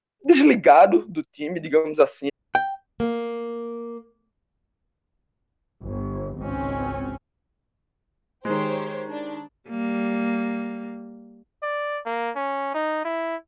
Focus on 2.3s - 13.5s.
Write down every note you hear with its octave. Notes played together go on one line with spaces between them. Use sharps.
G5
A#3
G1
G#1 C#2 C4 C#4
D#3 G#3 G4 C5 C#5
D4
G3 A#3
D5
A#3
C#4
D#4
E4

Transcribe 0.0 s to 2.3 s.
desligado do time, digamos assim.